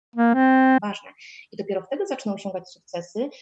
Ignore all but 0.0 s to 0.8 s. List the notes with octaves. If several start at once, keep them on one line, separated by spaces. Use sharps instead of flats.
A#3
C4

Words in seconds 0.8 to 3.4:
ważne i dopiero wtedy zaczną osiągać sukcesy,